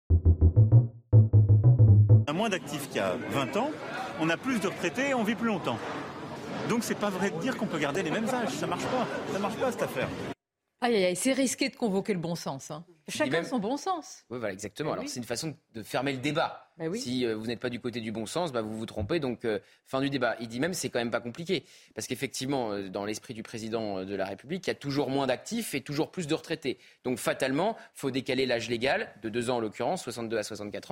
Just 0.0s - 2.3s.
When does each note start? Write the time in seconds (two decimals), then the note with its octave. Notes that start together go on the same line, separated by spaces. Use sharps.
0.10 E2
0.25 E2
0.41 E2
0.56 A2
0.72 A#2
1.13 A2
1.33 G#2
1.49 G#2
1.64 B2
1.79 A2
1.88 G2
1.94 G#2
2.09 A2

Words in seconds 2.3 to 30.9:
a moins d'actifs qu'il y a 20 ans, on a plus de retraités et on vit plus longtemps. Donc c'est pas vrai de dire qu'on peut garder les mêmes âges. Ça marche pas. Ça marche pas cette affaire. Aïe, aïe, aïe, c'est risqué de convoquer le bon sens. Hein. Chacun son bon sens. Oui, voilà, exactement. Alors, c'est une façon de fermer le débat. Bah si euh, vous n'êtes pas du côté du bon sens, bah, vous vous trompez. Donc, euh, fin du débat. Il dit même c'est quand même pas compliqué. Parce qu'effectivement, euh, dans l'esprit du président de la République, il y a toujours moins d'actifs et toujours plus de retraités. Donc, fatalement, il faut décaler l'âge légal, de deux ans en l'occurrence, 62 à 64